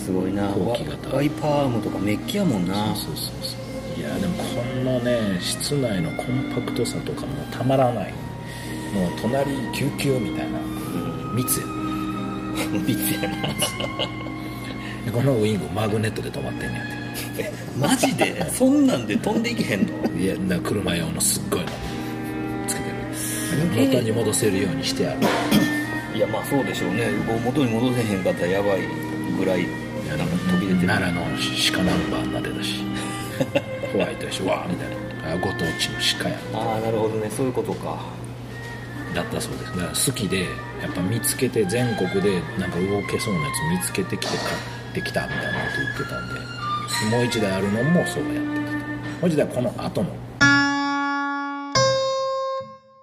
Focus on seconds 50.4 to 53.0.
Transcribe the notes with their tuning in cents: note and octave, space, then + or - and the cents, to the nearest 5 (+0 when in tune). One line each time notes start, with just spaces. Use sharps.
C#4 +30
C5 +30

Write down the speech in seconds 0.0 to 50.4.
すごいな。後期型。ワイパームとかメッキやもんな。そうそうそうそう。いやでもこのね室内のコンパクトさとかもたまらない。もう隣救急みたいな。密や。密やな。でこのウイングマグネットで止まってんねんて。マジで？そんなんで飛んでいけへんの？いやだから車用のすっごいの。つけてる。元に戻せるようにしてある。いやまあそうでしょうね。元に戻せへんかったらやばいぐらいなんか飛び出てる。奈良の鹿ナンバーになってたし。ホワイトやしわーみたいな。あご当地の鹿や。ああなるほどね。そういうことか。だったそうです。だから好きでやっぱ見つけて全国でなんか動けそうなやつ見つけてきて買ってきたみたいなこと言ってたんでもう一台あるのもそうやってた。もう一台はこの後の